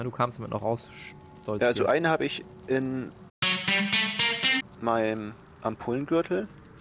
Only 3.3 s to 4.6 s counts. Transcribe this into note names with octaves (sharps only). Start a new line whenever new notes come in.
F#3
G3
A3
A#3
C4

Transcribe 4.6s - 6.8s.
meinem Ampullengürtel,